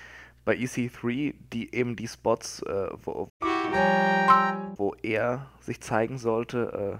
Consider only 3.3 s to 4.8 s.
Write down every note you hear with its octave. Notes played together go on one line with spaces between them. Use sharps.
E4 F#4 G4 D6
F3 G3 G4 C#5 G5 G#5 A#5
C6 E6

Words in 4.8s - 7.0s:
wo er sich zeigen sollte,